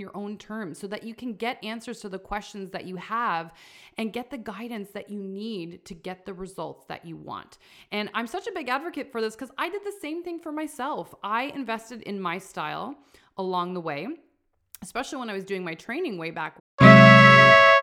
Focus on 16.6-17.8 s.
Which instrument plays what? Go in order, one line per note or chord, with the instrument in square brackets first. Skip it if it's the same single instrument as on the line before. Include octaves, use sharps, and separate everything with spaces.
[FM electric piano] C3 F#3 G#3 [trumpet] C#5 [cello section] E5